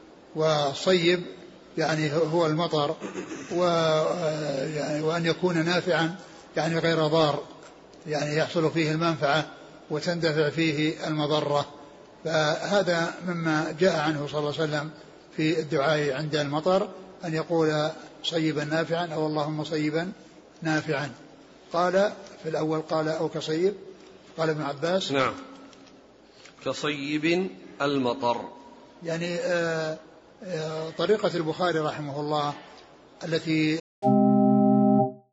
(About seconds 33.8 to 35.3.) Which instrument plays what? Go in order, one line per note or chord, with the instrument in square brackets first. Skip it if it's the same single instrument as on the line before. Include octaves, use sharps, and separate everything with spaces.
[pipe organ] C3 G#3 C4